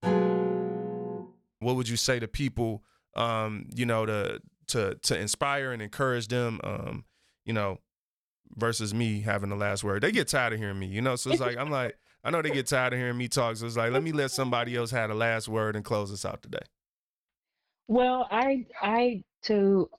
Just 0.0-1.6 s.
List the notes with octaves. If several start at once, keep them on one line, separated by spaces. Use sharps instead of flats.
B2 F3 F#3 G#3 A3 G#4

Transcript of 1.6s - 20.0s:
what would you say to people? Um, you know, to to to inspire and encourage them. Um, you know, versus me having the last word. They get tired of hearing me. You know, so it's like I'm like I know they get tired of hearing me talk. So it's like let me let somebody else have the last word and close us out today. Well, I I to